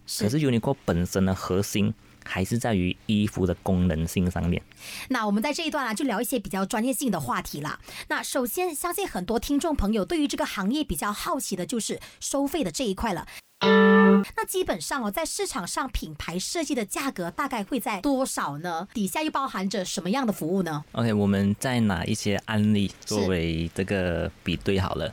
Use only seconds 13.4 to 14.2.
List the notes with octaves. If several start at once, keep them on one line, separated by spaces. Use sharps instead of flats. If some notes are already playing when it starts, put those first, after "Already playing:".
G3 A4